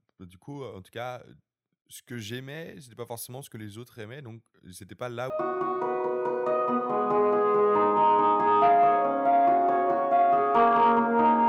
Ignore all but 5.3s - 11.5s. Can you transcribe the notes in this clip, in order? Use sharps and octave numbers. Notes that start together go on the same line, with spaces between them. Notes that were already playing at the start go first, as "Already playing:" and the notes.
Already playing: D#5
F#4
F#4
B4
B4
B4
D#5
B3
G#3
G#3
G#4
G#3
D#4
G#3
D#4
G#4
F5
C#5
C#4
F5
F#4
C#5
F#4
F5
G#4
A#3
A#3
A#3
D#4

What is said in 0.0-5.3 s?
du coup, en tout cas, ce que j'aimais, c'était pas forcément ce que les autres aimaient, donc c'était pas là